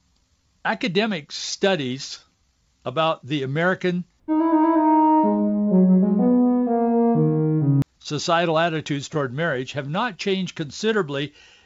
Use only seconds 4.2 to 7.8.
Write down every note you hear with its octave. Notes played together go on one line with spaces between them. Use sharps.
D#4
E4
D#4
E4
D#4
G#3
F#3
F#3
G#3
B3
A#3
A#3
D#3
C#3